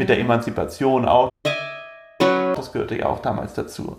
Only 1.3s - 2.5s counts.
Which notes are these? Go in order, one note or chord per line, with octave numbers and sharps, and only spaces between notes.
D#5 E5 G#5 D6
F#3 C#4 B4